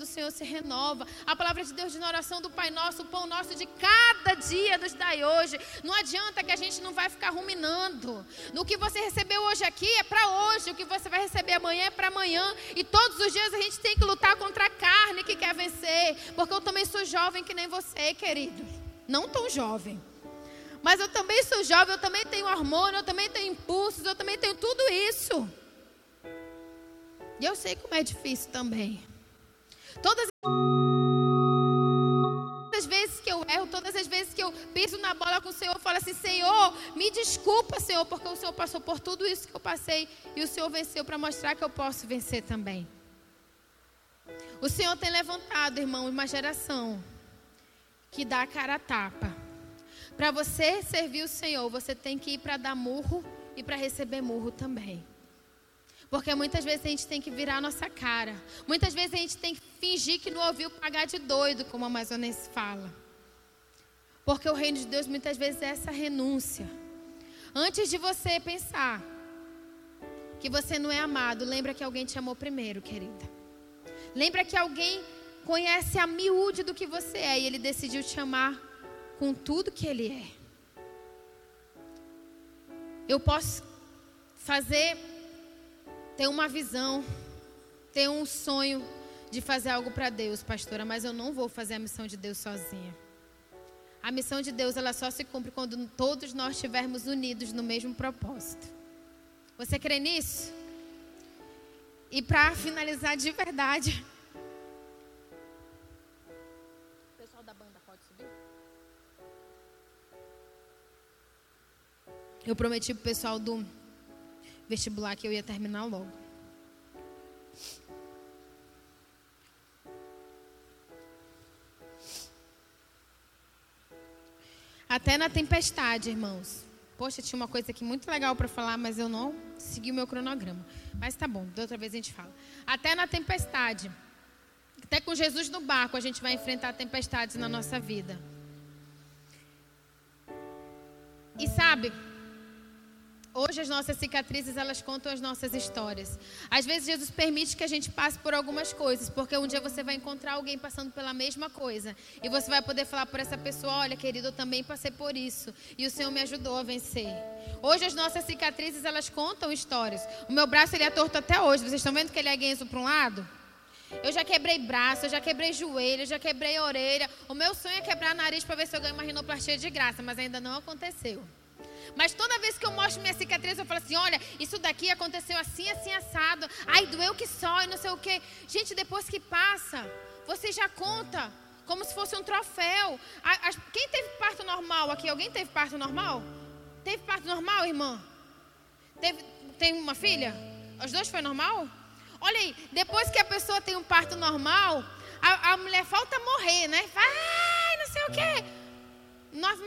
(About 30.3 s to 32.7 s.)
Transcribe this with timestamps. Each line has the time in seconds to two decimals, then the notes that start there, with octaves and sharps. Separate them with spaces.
30.45 C#3 B3 F#4 D#6